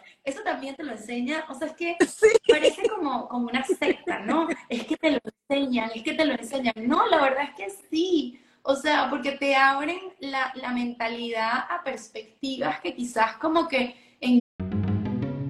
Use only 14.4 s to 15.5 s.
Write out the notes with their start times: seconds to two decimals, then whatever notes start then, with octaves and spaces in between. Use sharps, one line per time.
14.60 F#2
14.72 G#2
14.83 F#2
14.88 G#2
15.05 B2
15.22 C#3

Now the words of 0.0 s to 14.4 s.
Eso también te lo enseña, o sea, es que parece como, como una secta, ¿no? Es que te lo enseñan, es que te lo enseñan. No, la verdad es que sí. O sea, porque te abren la, la mentalidad a perspectivas que quizás como que en